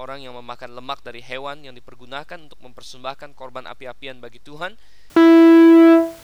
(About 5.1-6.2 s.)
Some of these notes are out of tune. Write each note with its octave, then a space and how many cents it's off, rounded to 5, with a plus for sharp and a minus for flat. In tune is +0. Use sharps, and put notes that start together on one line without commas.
E4 +5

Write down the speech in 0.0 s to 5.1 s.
orang yang memakan lemak dari hewan yang dipergunakan untuk mempersembahkan korban api-apian bagi Tuhan